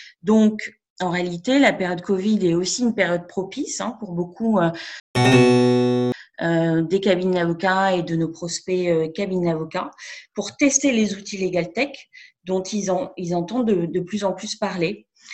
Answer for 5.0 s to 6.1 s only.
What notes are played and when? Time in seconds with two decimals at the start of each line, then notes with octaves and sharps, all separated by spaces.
5.15 B2
5.25 C3
5.32 B2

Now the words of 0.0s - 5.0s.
Donc, en réalité, la période Covid est aussi une période propice hein, pour beaucoup euh,